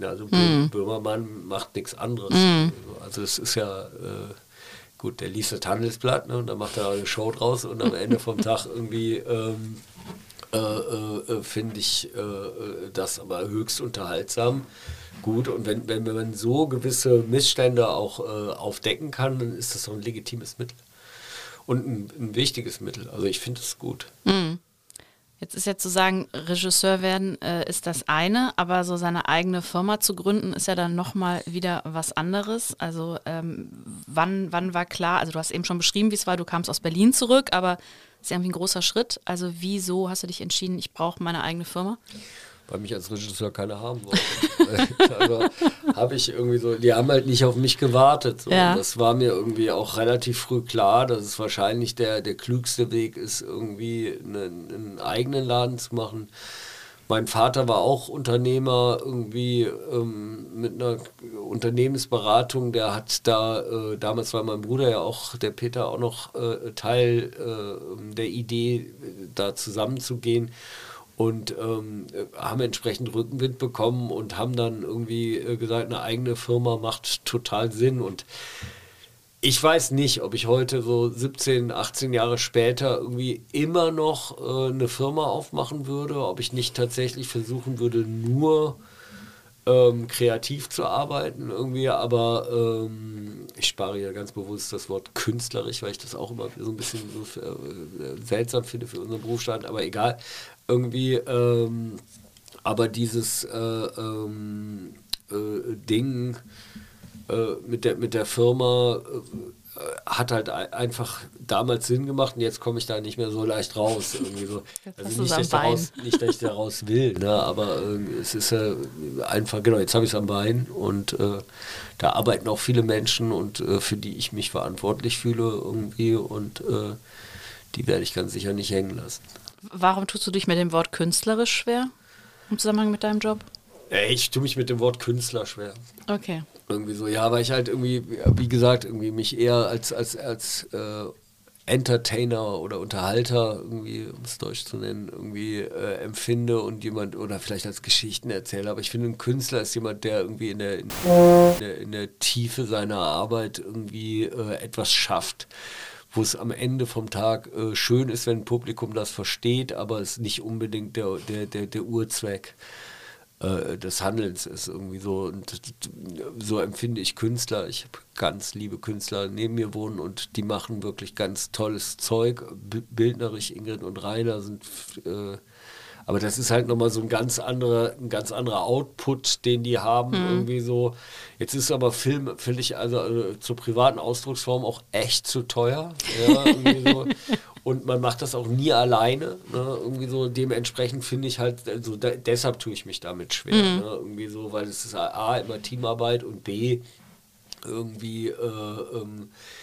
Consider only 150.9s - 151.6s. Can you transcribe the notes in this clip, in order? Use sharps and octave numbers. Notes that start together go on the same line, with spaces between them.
F3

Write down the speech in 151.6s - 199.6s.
der, in der Tiefe seiner Arbeit irgendwie äh, etwas schafft wo es am Ende vom Tag äh, schön ist, wenn ein Publikum das versteht, aber es nicht unbedingt der, der, der, der Urzweck äh, des Handelns ist irgendwie so. Und so empfinde ich Künstler. Ich habe ganz liebe Künstler neben mir wohnen und die machen wirklich ganz tolles Zeug. Bildnerisch, Ingrid und Rainer sind äh, aber das ist halt nochmal so ein ganz anderer, ein ganz anderer Output, den die haben, mhm. irgendwie so. Jetzt ist aber Film, finde ich, also, also, zur privaten Ausdrucksform auch echt zu teuer. Ja, so. Und man macht das auch nie alleine. Ne? Irgendwie so, dementsprechend finde ich halt, also da, deshalb tue ich mich damit schwer. Mhm. Ne? Irgendwie so, weil es ist A, immer Teamarbeit und B, irgendwie äh, ähm,